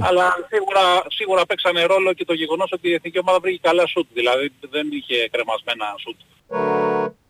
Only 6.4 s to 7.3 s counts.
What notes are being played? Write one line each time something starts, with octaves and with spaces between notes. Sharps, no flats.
D3 F#3 A3 A#4 B4 C#5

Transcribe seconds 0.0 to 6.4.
Αλλά σίγουρα, σίγουρα παίξανε ρόλο και το γεγονός ότι η εθνική ομάδα βρήκε καλά σουτ. Δηλαδή δεν είχε κρεμασμένα σουτ